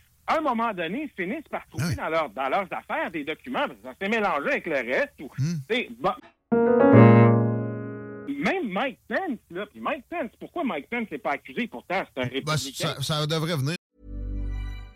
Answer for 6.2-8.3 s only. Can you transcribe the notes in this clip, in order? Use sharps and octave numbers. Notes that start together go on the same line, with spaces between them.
A#3
B3
C#4
A#2 G#3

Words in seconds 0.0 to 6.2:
à un moment donné, finissent par trouver dans, leur, dans leurs affaires des documents, parce que ça s'est mélangé avec le reste. Ou, hmm.